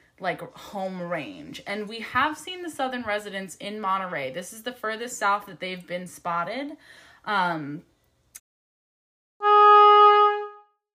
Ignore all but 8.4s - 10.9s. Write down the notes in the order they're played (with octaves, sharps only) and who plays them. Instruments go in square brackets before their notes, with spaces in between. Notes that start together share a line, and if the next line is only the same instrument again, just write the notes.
[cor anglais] G#4